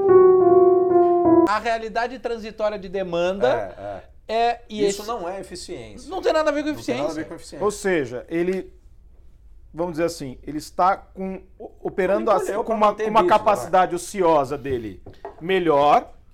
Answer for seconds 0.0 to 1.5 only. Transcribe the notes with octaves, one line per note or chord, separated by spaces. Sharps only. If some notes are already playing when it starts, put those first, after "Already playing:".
Already playing: G4
F#4
F4
F#4
F4
E4
F4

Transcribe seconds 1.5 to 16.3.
a realidade transitória de demanda É, é, é. e Isso esse- não é eficiência. não tem nada a ver com Não tem nada a eficiência. ver com eficiência. Ou seja, ele, vamos dizer assim, ele está com, operando assim, com uma, com uma capacidade ociosa dele melhor,